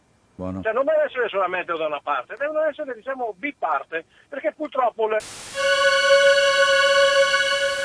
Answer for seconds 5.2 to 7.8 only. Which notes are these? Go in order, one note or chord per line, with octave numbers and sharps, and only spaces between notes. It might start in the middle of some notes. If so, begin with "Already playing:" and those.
C#5 F#6